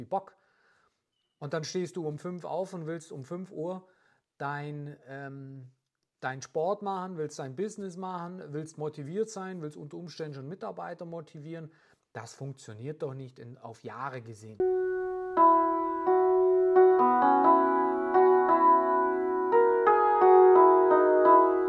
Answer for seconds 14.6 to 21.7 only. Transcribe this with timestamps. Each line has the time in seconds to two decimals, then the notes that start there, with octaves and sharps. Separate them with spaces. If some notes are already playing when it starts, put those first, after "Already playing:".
Already playing: F#4
15.37 E4
16.07 F#4
16.76 F#4
16.99 B3
17.22 C#4
17.44 E4
18.14 F#4
18.49 E4
19.52 A#4
19.87 G#4
20.21 F#4
20.55 E4
20.91 D#4
21.25 E4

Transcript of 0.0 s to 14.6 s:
Bock. Und dann stehst du um 5 auf und willst um 5 Uhr dein, ähm, deinen Sport machen, willst dein Business machen, willst motiviert sein, willst unter Umständen schon Mitarbeiter motivieren. Das funktioniert doch nicht in, auf Jahre gesehen.